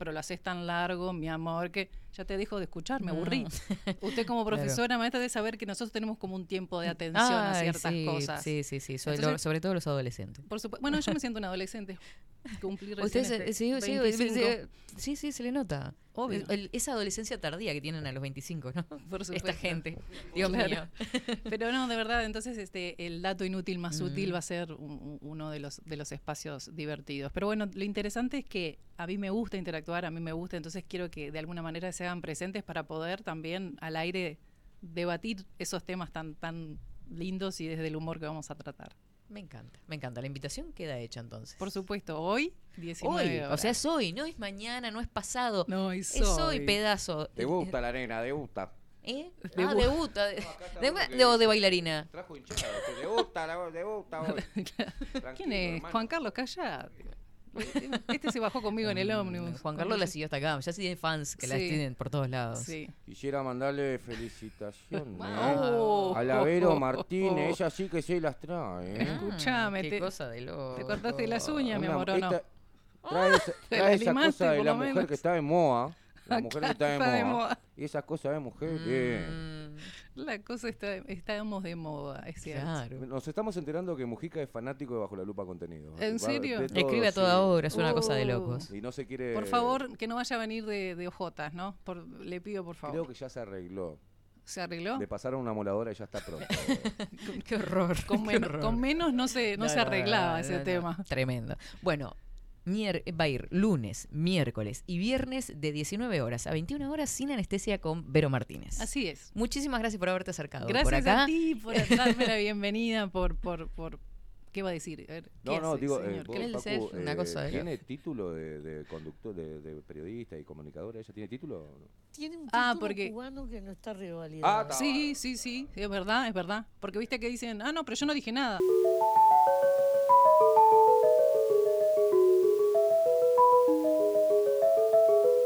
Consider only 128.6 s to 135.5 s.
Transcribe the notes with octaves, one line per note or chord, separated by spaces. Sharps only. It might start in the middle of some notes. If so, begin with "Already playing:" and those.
Already playing: F#4
A4
E5
A5
A5
F#5
C#5
C#5
C#5
C#5
B5
D#5
A4
A5
A4
B4
D#5
C#5
A4
G#4
D#5
D#5
G#4
F#4
A4
G#4
G#4
E5
E5
B4
B4
B5
B4
D#4
D#5
G#4
D#5
G#4
C#5
E5
A4
E5
G#4
B4